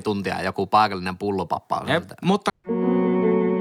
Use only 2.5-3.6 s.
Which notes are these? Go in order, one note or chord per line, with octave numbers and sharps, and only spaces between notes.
F#3 A#3
B3
C4
A#3
A3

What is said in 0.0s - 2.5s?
tuntia joku paikallinen pullopappa. Jep, mutta